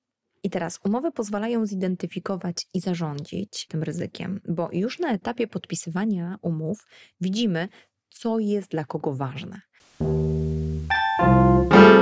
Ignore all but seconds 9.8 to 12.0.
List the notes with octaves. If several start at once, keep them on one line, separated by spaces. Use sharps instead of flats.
D#2
G5 A5 A6
C2 F3 F4
F3 G3 A3 C4 G#4